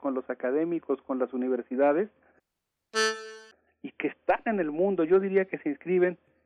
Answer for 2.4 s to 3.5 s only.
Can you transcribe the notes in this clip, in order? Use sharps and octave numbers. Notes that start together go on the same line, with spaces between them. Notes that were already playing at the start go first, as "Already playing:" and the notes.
A3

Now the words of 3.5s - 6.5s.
y que están en el mundo. Yo diría que se inscriben